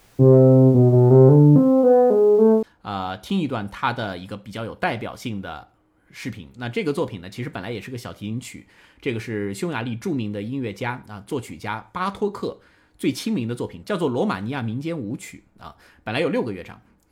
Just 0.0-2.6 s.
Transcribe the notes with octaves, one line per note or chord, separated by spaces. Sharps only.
C3
B2
B2
C3
D3
C4
B3
G#3
A3